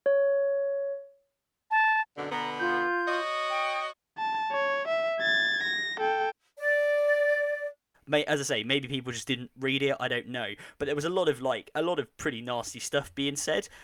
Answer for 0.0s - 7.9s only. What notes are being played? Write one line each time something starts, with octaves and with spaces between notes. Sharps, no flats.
C#5
A5
F#2 B2 D3
B2 D3 B3 A#5
F4 G6
F#4 C#5 D#5
G5
A5
C#5
E5
G#6 A6
A#6
A4 G5
D5